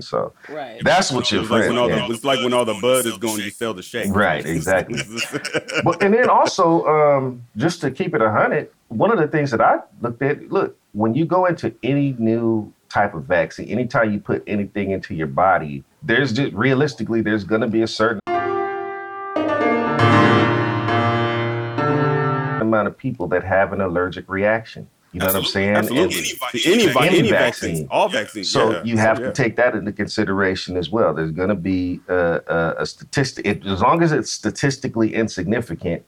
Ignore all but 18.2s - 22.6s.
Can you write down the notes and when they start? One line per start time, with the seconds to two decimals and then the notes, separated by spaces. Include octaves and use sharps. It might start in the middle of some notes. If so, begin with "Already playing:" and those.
18.27 F4
18.34 G4
19.36 D#4
19.48 D4
19.61 A#3
19.86 D3
19.99 A#2
20.12 G#2
20.25 G#2
20.88 A#2
21.78 D3
21.90 C3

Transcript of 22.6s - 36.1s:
amount of people that have an allergic reaction. You know what I'm saying? Absolutely. Any, any, Any any, vaccine. vaccine. All vaccines. so yeah. you have Yeah. to take that into consideration as well. There's going to be a, a, a statistic, as long as it's statistically insignificant.